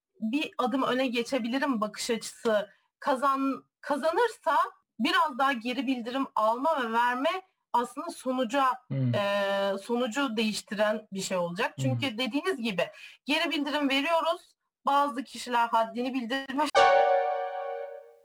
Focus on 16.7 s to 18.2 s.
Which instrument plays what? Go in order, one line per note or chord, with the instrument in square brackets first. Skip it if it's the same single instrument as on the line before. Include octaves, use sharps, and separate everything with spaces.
[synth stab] A#4 C#5 D5 F#5 G5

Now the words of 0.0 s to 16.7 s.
bir adım öne geçebilirim bakış açısı kazan kazanırsa biraz daha geri bildirim alma ve verme aslında sonuca hmm. e, sonucu değiştiren bir şey olacak. Çünkü hmm. dediğiniz gibi geri bildirim veriyoruz. Bazı kişiler haddini bildirme